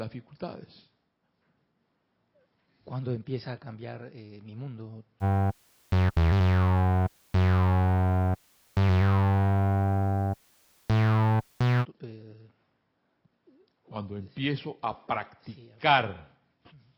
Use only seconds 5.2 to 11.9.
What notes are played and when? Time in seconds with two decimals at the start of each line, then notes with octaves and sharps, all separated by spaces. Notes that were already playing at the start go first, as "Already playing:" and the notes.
Already playing: G2
5.92 F#2
6.17 E2
6.32 G2
6.40 F#2
7.34 F#2
8.77 G2
8.89 F#2
9.01 G2
10.90 A2
11.60 B2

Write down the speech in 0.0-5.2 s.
las dificultades? Cuando empieza a cambiar eh, mi mundo.